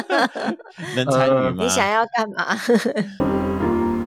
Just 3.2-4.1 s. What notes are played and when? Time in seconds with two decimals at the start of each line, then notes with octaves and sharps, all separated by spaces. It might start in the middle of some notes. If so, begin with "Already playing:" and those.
Already playing: F1 F2 D#3 G3 C#4
3.60 D#2 D#3 A#3 F4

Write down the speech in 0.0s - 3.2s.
能参与吗？你想要干嘛？